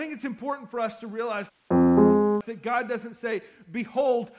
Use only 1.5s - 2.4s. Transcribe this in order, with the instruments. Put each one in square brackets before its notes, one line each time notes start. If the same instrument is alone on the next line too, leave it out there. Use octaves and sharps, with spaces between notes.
[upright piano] F2
G#3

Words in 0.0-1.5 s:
think it's important for us to realize